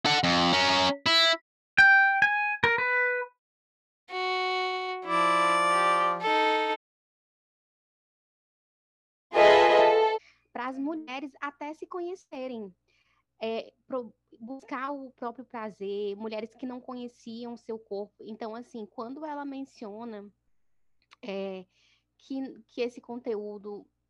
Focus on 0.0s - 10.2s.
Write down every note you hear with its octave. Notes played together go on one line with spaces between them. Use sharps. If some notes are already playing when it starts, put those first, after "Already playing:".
A4 F#5
F2
C#4 A#4
E4
G5
G#5
A#4
B4
F#4
F3 E4 D5
G4
D#4 A4
F4 G#4 A4 B4 D#5 E5
A4